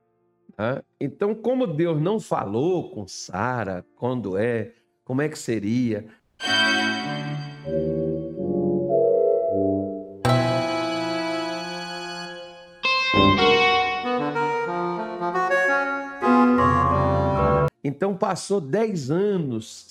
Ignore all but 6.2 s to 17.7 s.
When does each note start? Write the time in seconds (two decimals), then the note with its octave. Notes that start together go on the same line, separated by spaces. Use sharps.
6.42 A2 C#4 E4 F#4 G6
7.03 D3
7.66 D#2 E3 G4 C#5
8.36 F#1 G2 C#3 F#3 F4 C#5
8.89 G#4 A#4 B4 C#5 E5
9.51 G2
10.25 B2 F3 C4 E4 E5 G#5 F#6
12.85 C5
13.14 G#1 C#2 G2
13.39 F#4 A#4
14.04 B3
14.18 D3
14.35 A#4
14.67 F3
14.97 A3
15.20 F3
15.34 F#4
15.50 C#5
15.68 C#4
16.22 B3 F4 F#4 G#4 B4
16.58 F2 C#3 C#5 C6 D6 A#6
16.91 G3 D5
17.36 D2 B4 C#6 E6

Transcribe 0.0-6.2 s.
Tá? Então, como Deus não falou com Sara quando é, como é que seria?